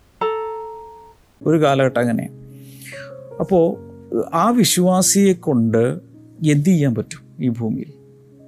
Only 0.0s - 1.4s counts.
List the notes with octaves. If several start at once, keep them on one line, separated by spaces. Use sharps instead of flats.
A4 A#5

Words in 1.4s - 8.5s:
ഒരു കാലഘട്ടം അങ്ങനെയാണ്. അപ്പോൾ ആ വിശ്വാസിയെ കൊണ്ട് എന്ത് ചെയ്യാൻ പറ്റും ഈ ഭൂമിയിൽ?